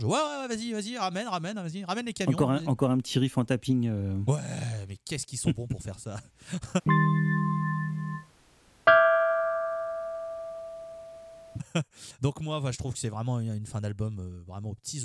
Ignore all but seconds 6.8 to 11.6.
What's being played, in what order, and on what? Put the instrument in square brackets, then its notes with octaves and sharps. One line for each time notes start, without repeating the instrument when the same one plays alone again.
[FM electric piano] D#3 G3 C6 A6
[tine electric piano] E5 D6 F6 G6 G#6